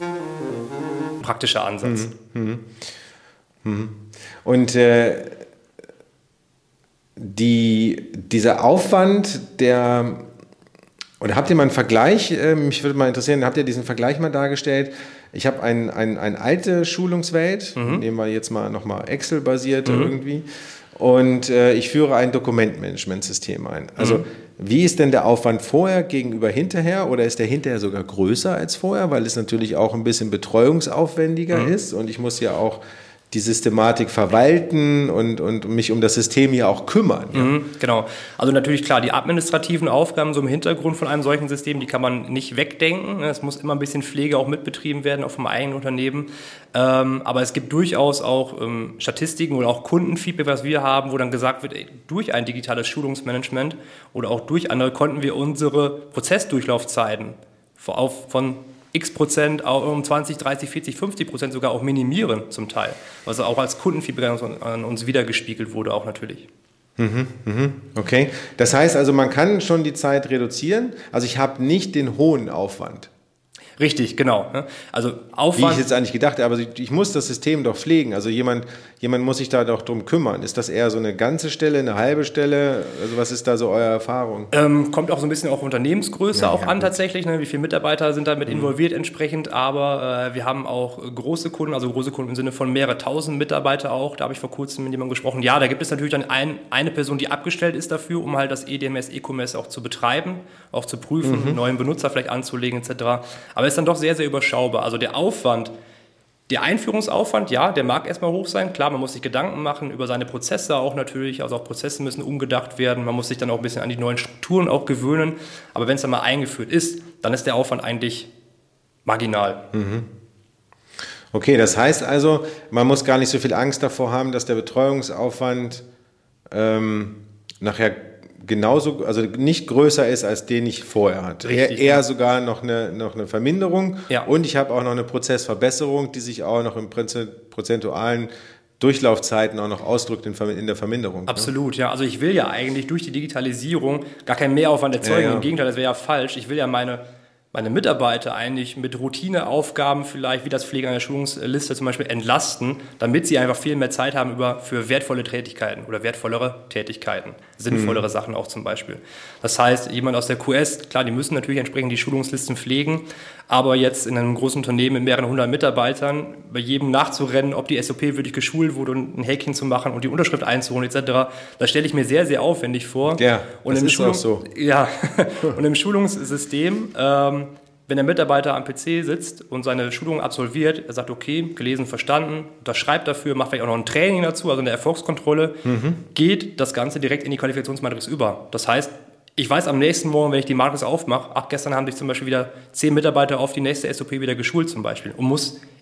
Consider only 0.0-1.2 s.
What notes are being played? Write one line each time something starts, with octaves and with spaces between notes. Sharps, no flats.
F3
F3
D#3
C3
A#2
C#3
D#3
C#3
D#3